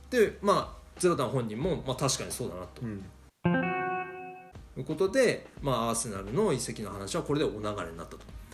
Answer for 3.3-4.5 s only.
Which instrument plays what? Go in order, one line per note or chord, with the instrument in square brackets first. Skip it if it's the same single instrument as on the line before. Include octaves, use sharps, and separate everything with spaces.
[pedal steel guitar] F3
C4
F#4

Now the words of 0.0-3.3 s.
でまあズラタン本人も、まあ、確かにそうだなと、えうん。